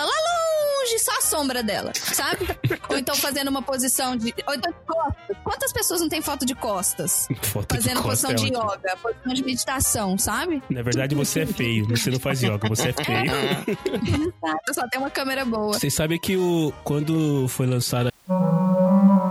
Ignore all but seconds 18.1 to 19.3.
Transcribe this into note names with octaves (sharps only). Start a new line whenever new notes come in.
F#3
E3
F#3
F#3
G3
G3
F#3